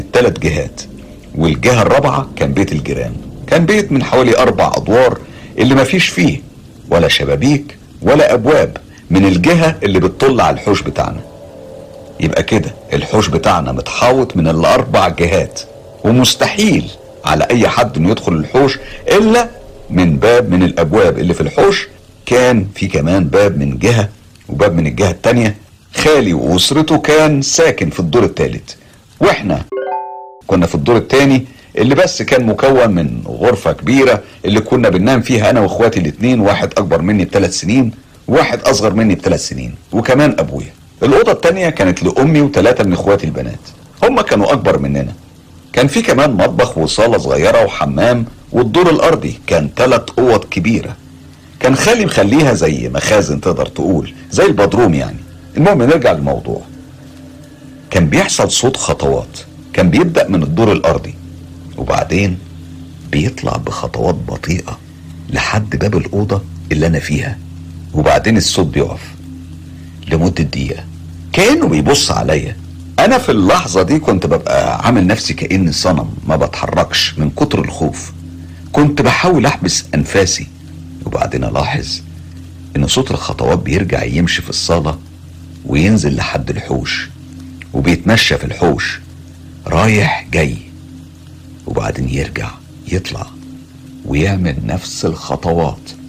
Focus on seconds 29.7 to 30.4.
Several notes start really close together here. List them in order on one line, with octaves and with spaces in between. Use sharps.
G4 C5 C#5 F#5 A5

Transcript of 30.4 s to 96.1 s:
كنا في الدور الثاني اللي بس كان مكون من غرفة كبيرة اللي كنا بننام فيها أنا وإخواتي الاتنين واحد أكبر مني بثلاث سنين واحد أصغر مني بثلاث سنين وكمان أبويا. الأوضة التانية كانت لأمي وثلاثة من إخواتي البنات. هما كانوا أكبر مننا. كان في كمان مطبخ وصالة صغيرة وحمام والدور الأرضي. كان ثلاث أوض كبيرة. كان خالي مخليها زي مخازن تقدر تقول زي البدروم يعني. المهم نرجع للموضوع. كان بيحصل صوت خطوات. كان بيبدأ من الدور الأرضي. وبعدين بيطلع بخطوات بطيئة لحد باب الأوضة اللي أنا فيها. وبعدين الصوت بيقف لمدة دقيقة. كأنه بيبص عليا. أنا في اللحظة دي كنت ببقى عامل نفسي كأني صنم ما بتحركش من كتر الخوف. كنت بحاول أحبس أنفاسي وبعدين ألاحظ إن صوت الخطوات بيرجع يمشي في الصالة وينزل لحد الحوش وبيتمشى في الحوش. رايح جاي وبعدين يرجع يطلع ويعمل نفس الخطوات